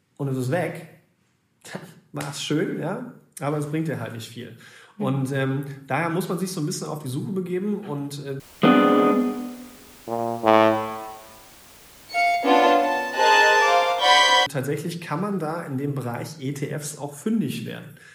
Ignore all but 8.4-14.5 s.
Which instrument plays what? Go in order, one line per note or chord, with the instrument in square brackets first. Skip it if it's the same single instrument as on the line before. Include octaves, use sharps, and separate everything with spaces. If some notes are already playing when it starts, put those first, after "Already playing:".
[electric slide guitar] G#3 B3 C4 D4
[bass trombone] A#2
A2
[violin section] F5 C#7
B3 C#4 D4 F4 A5
A5
G#4 A#4 C5 D#5 A5 F#6
C5 F5 D6
C5 D5 F#5 B5 C#6 G6